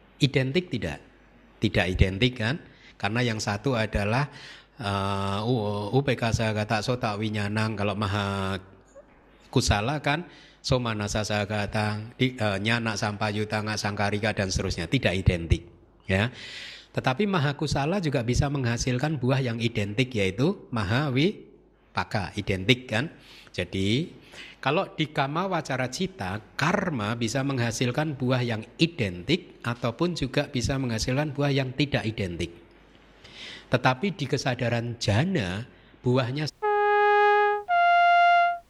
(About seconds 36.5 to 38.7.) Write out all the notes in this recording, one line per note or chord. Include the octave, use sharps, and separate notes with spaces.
G#4
F5